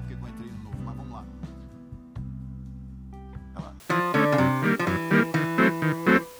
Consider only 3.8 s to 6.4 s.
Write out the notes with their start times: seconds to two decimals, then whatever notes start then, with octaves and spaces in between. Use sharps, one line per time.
3.89 E3 F3
4.14 D3 A3 C#4
4.32 C#3
4.38 F#2 C3
4.62 D#3 G3 A#3
4.79 F3
4.86 F#2 E3
5.11 D#3 G3 A#3
5.34 D#3 E3
5.58 F#3 A3 C4
5.82 D#3
6.06 F#3 A3 C4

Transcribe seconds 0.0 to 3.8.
porque eu entrei no novo, mas vamos lá. Ela,